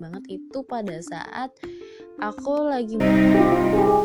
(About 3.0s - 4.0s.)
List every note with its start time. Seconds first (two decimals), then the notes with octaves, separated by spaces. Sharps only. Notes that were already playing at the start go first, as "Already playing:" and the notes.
Already playing: C3 G3 C4 D#4
3.35 G4
3.40 F4
3.52 F4
3.65 F4
3.73 G#4
3.78 G4
3.87 G#4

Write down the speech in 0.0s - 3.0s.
banget itu pada saat aku lagi